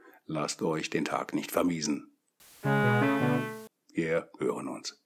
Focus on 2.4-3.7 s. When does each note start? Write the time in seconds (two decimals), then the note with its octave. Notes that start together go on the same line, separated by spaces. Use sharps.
2.64 C#3 G#3
2.83 B2
3.01 C#3 A3
3.20 B2 D3